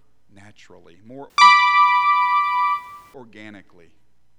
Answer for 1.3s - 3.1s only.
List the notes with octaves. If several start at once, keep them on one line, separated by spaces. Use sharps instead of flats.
B5 D6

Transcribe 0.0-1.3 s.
naturally, more